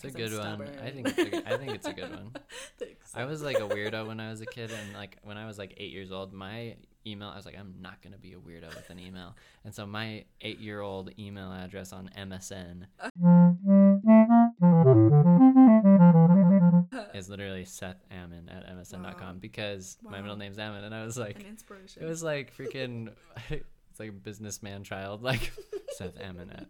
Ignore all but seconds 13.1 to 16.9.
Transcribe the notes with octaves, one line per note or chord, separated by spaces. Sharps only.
F3
G3
A3
A#3
F3
E3
C3
A2
D3
F3
C4
C4
A3
G3
F3
E3
F3
G3
F3
G3
F3
F3